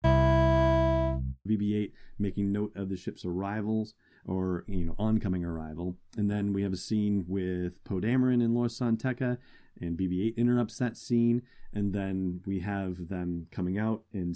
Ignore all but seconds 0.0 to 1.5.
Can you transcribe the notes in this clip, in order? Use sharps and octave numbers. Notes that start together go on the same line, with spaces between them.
C2 E4